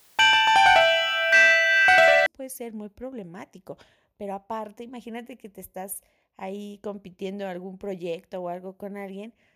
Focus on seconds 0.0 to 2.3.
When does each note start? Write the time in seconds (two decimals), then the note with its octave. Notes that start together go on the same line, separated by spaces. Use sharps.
0.19 A5 G6 D7 F#7
0.33 A5
0.47 A5
0.56 G5
0.66 F#5
0.76 E5
1.32 G6 B6 E7
1.88 F#5
1.98 E5
2.08 D5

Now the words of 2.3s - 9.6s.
puede ser muy problemático. Pero aparte, imagínate que te estás ahí compitiendo en algún proyecto o algo con alguien